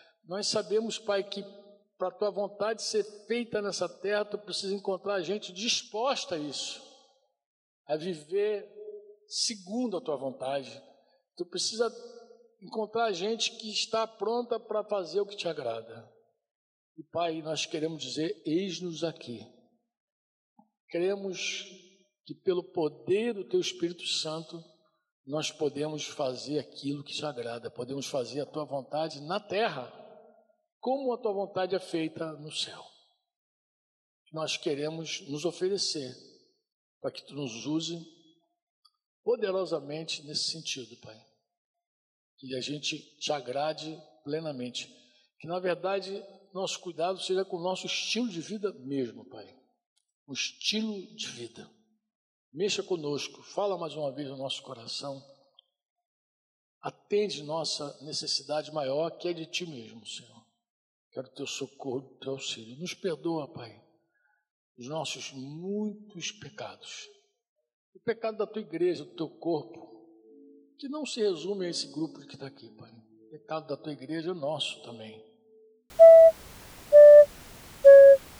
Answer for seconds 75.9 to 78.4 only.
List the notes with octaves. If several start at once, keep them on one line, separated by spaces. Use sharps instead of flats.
E5
D5
C#5